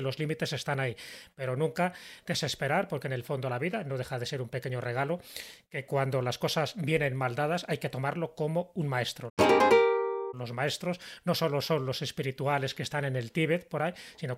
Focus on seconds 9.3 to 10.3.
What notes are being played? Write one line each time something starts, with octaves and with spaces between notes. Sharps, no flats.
G2 F3 G#3 C4 D#4
G4 A#4
G#4 C5
G4 A#4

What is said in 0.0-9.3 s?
los límites están ahí, pero nunca desesperar, porque en el fondo la vida no deja de ser un pequeño regalo que cuando las cosas vienen mal dadas hay que tomarlo como un maestro.